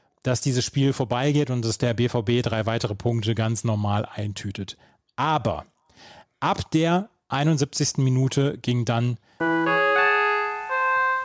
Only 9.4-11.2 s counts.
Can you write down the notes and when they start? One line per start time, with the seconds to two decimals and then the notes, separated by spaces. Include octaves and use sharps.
9.41 E3 B4
9.66 G#4 C#5
9.96 F#5 A5
10.70 C5